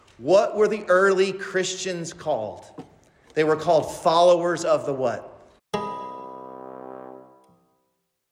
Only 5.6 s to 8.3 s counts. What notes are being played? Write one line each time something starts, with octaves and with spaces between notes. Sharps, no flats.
C2 G#3 B5 D#6